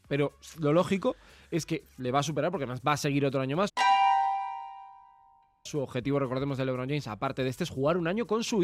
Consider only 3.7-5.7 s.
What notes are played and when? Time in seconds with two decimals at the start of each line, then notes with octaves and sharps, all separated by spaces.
3.77 G5 A#5 B5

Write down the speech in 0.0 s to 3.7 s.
Pero lo lógico es que le va a superar porque además va a seguir otro año más.